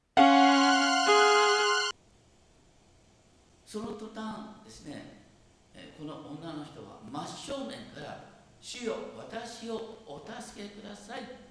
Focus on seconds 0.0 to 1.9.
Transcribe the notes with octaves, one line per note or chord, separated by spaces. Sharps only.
C#4 F5 F#5 C6 F6 F#6
G#4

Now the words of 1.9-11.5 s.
その途端ですねこの女の人は真正面から主よ私をお助けくださいっ